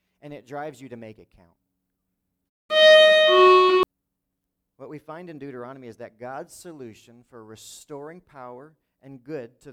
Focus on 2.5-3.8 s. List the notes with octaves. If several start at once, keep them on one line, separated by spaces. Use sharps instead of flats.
D#5
F#4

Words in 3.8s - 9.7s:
What we find in Deuteronomy is that God's solution for restoring power and good to